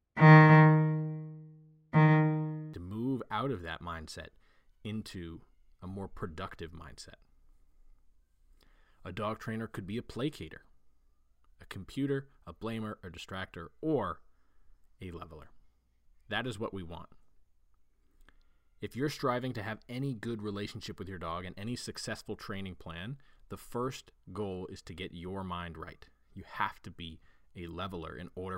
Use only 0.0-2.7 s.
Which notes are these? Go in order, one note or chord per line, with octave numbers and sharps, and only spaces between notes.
D#3
D#3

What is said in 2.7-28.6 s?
to move out of that mindset into a more productive mindset. A dog trainer could be a placater, a computer, a blamer, a distractor, or a leveler. That is what we want. If you're striving to have any good relationship with your dog and any successful training plan, the first goal is to get your mind right. You have to be a leveler in order